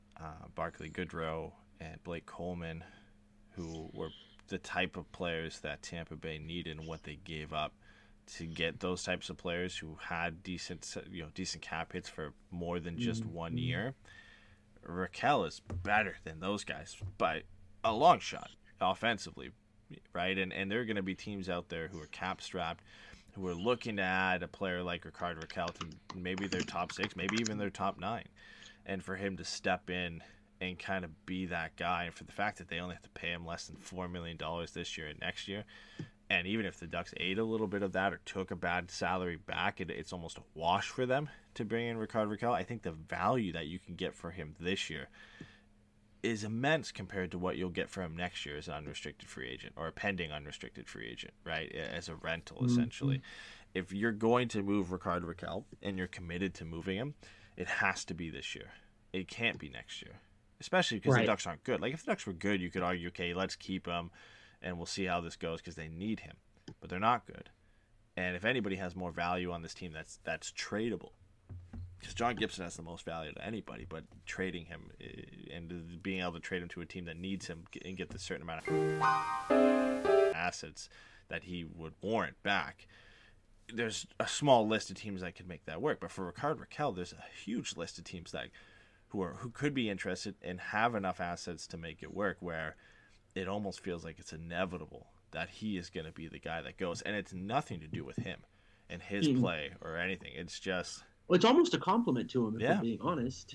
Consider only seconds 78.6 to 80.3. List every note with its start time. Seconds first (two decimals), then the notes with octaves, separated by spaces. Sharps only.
78.65 D#3 G4 C7
79.01 G5 A#5 C6 D6 D#6 F#6
79.50 C4 D4 G#4 C5 D5 E5
80.05 G4 G#4 D5 E5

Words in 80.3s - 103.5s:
of assets that he would warrant back there's a small list of teams that could make that work. But for Rickard Rakell, there's a huge list of teams that who are who could be interested and have enough assets to make it work where it almost feels like it's inevitable that he is going to be the guy that goes. And it's nothing to do with him and his mm. play or anything. It's just well, it's almost a compliment to him if yeah, I'm being honest.